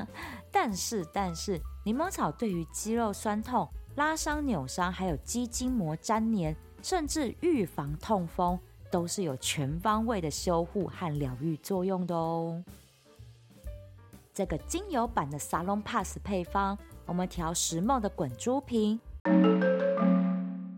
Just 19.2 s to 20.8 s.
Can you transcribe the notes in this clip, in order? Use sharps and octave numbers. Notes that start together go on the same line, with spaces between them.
F#3 A3 C4 D#4
A4
C5
C#5
F#3 A3 C4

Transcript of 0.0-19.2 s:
但是但是，柠檬草对于肌肉酸痛、拉伤、扭伤，还有肌筋膜粘连，甚至预防痛风，都是有全方位的修护和疗愈作用的哦。这个精油版的 Salon Pass 配方，我们调十墨的滚珠瓶，